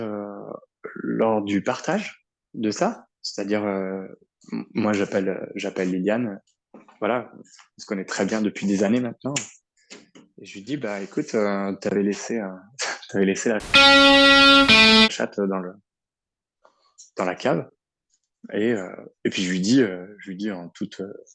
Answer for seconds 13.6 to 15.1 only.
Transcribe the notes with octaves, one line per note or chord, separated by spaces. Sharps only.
C#4
A3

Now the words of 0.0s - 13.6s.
euh, lors du partage de ça, c'est-à-dire, euh, moi, j'appelle, j'appelle Liliane, voilà, on se connaît très bien depuis des années maintenant. Et je lui dis, bah, écoute, euh, t'avais laissé, euh, t'avais laissé la